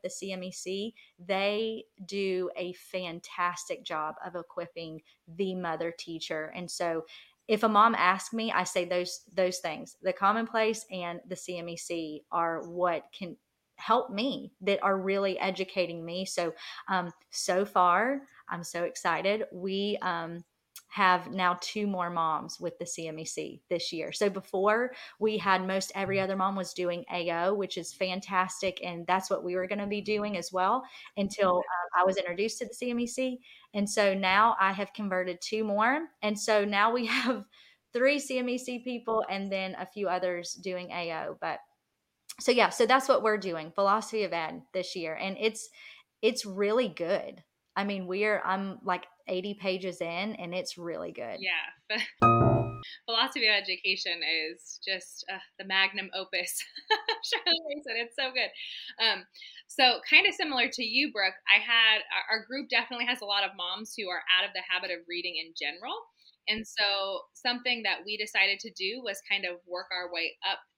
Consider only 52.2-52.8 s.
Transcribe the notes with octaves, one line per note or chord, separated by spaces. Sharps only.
A#2 D#6
C2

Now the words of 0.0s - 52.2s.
the CMEC, they do a fantastic job of equipping the mother teacher. And so if a mom asks me, I say those those things. The commonplace and the CMEC are what can help me that are really educating me. So, um, so far, I'm so excited. We um, have now two more moms with the CMEC this year. So before we had most every other mom was doing AO, which is fantastic, and that's what we were going to be doing as well until uh, I was introduced to the CMEC. And so now I have converted two more, and so now we have three CMEC people and then a few others doing AO, but so yeah so that's what we're doing philosophy of ed this year. And it's it's really good i mean we're i'm like 80 pages in and it's really good. Yeah